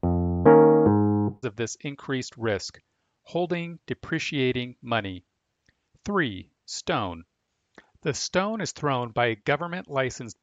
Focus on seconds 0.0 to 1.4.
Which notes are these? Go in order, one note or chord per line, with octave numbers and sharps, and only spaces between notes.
F2
D#3 A#3 C#4 A#4
G#2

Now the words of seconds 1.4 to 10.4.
of this increased risk. Holding depreciating money. 3. Stone. The stone is thrown by a government licensed